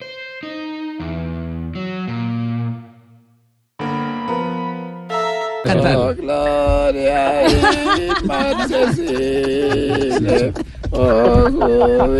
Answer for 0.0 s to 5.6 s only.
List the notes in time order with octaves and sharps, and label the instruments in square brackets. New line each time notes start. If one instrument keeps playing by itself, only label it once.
[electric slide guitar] C5
D#4
E2
F#3
A#2
[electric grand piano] G1 A#3 A#4 [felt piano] D3 [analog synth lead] B5
[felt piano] F3 A#4 [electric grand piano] B3
[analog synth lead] A4 [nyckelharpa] E5 [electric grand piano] F5 A#5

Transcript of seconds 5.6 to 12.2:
cantar? Oh, gloria y. Oh,